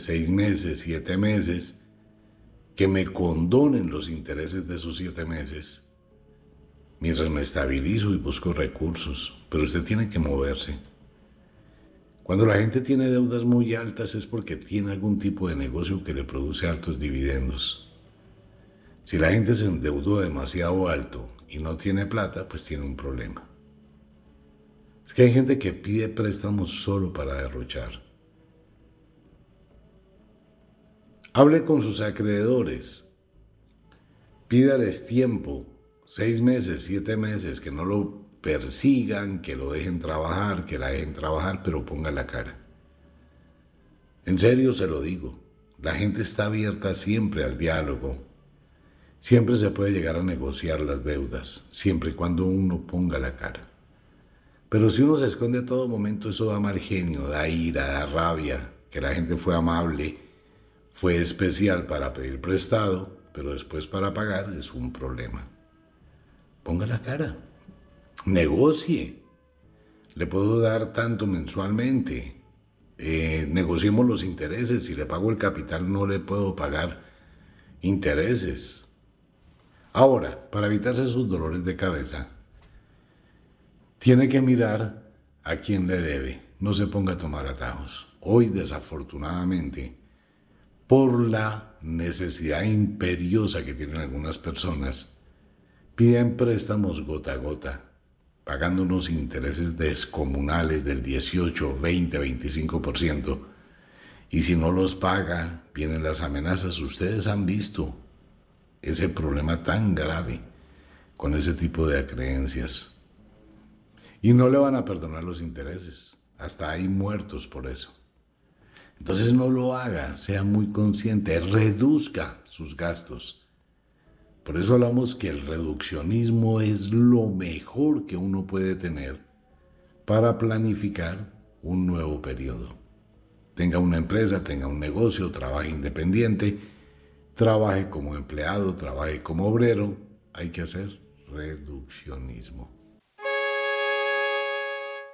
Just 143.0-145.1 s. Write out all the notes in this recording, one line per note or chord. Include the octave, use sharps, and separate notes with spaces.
G#4 C#5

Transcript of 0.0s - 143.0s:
seis meses, siete meses, que me condonen los intereses de esos siete meses. Mientras me estabilizo y busco recursos, pero usted tiene que moverse. Cuando la gente tiene deudas muy altas es porque tiene algún tipo de negocio que le produce altos dividendos. Si la gente se endeudó demasiado alto y no tiene plata, pues tiene un problema. Es que hay gente que pide préstamos solo para derrochar. Hable con sus acreedores. Pídales tiempo, seis meses, siete meses, que no lo persigan, que lo dejen trabajar, que la dejen trabajar, pero ponga la cara. En serio se lo digo, la gente está abierta siempre al diálogo. Siempre se puede llegar a negociar las deudas, siempre y cuando uno ponga la cara. Pero si uno se esconde a todo momento, eso da mal genio, da ira, da rabia, que la gente fue amable, fue especial para pedir prestado, pero después para pagar es un problema. Ponga la cara, negocie. Le puedo dar tanto mensualmente. Eh, negociemos los intereses. Si le pago el capital, no le puedo pagar intereses. Ahora, para evitarse sus dolores de cabeza, tiene que mirar a quién le debe. No se ponga a tomar atajos. Hoy, desafortunadamente, por la necesidad imperiosa que tienen algunas personas, piden préstamos gota a gota, pagando unos intereses descomunales del 18, 20, 25%. Y si no los paga, vienen las amenazas. Ustedes han visto ese problema tan grave con ese tipo de creencias. Y no le van a perdonar los intereses. Hasta hay muertos por eso. Entonces no lo haga, sea muy consciente, reduzca sus gastos. Por eso hablamos que el reduccionismo es lo mejor que uno puede tener para planificar un nuevo periodo. Tenga una empresa, tenga un negocio, trabaje independiente, trabaje como empleado, trabaje como obrero, hay que hacer reduccionismo